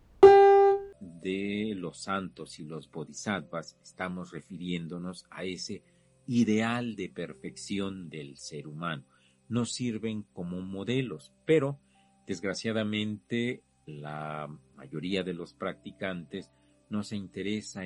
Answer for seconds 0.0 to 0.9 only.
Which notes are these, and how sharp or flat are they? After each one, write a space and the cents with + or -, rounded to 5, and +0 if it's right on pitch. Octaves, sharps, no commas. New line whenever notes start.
G4 +20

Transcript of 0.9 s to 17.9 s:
de los santos y los bodhisattvas, estamos refiriéndonos a ese ideal de perfección del ser humano. Nos sirven como modelos, pero desgraciadamente la mayoría de los practicantes no se interesa